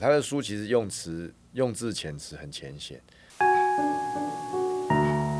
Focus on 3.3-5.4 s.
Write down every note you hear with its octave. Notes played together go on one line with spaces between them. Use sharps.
F#4 G#5
D4
D4
F#4
D2 A#5